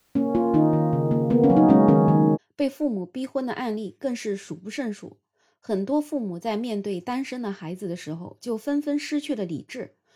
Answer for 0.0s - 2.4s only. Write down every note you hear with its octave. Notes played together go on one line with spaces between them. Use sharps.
A#3 C#4
A#3 F4
D#3 D#4
D#3
C#3
A#3
A#3 B3
C#4
F#3
D#4
G#3 C#4
D#3 C#4
D#3